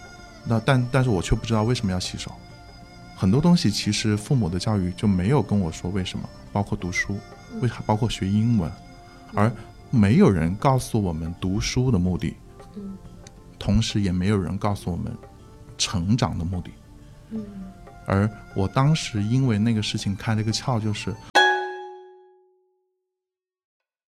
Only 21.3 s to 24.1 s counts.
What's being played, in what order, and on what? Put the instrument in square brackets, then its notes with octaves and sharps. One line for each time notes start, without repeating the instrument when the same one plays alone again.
[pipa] F#4 G#5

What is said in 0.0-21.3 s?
那但但是我却不知道为什么要洗手。很多东西其实父母的教育就没有跟我说为什么，包括读书，为啥包括学英文，而没有人告诉我们读书的目的，同时也没有人告诉我们成长的目的，而我当时因为那个事情开了一个窍，就是